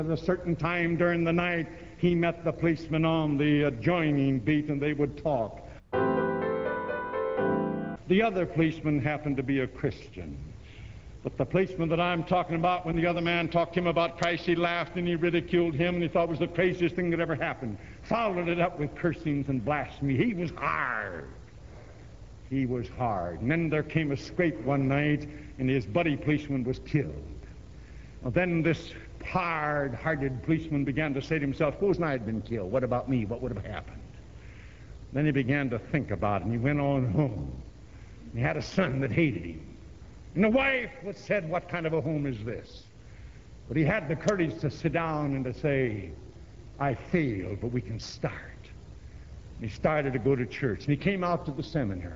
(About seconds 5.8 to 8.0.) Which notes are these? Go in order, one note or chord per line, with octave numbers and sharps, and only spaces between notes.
F#2 E3 A3 C4 G4 B4
G4 B4
A4 C5
B4 D5
B4 D5
A4 C5
G2 E3 A3 C4 G4 B4